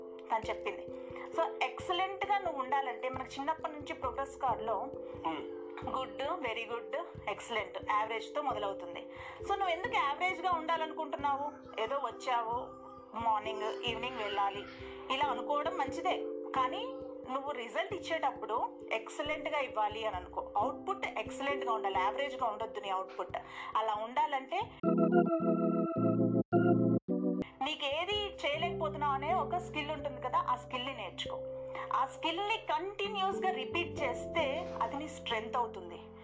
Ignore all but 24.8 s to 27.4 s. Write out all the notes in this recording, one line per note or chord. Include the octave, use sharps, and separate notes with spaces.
F3 G#3 B3 E4 E5
E4 E5
F4 F5
E4 E5
F3 G#3 B3
A#2 F3 G#3 C4 E4
A#2 F3 G#3 C4 E4 F4 F5
F#3 B3 D4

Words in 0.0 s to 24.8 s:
తను చెప్పింది. సో ఎక్సలెంట్గా నువ్వు ఉండాలంటే మనకు చిన్నప్పటి నుంచి ప్రోగ్రెస్ కార్డులో గుడ్ వెరీ గుడ్ ఎక్సలెంట్ యావరేజ్తో మొదలవుతుంది. సో నువ్వు ఎందుకు యావరేజ్గా ఉండాలనుకుంటున్నావు? ఏదో వచ్చావు మార్నింగ్ ఈవినింగ్ వెళ్ళాలి. ఇలా అనుకోవడం మంచిదే. కానీ నువ్వు రిజల్ట్ ఇచ్చేటప్పుడు ఎక్సలెంట్గా ఇవ్వాలి అని అనుకో. అవుట్పుట్ ఎక్సలెంట్గా ఉండాలి. యావరేజ్గా ఉండొద్దు నీ అవుట్పుట్ అలా ఉండాలంటే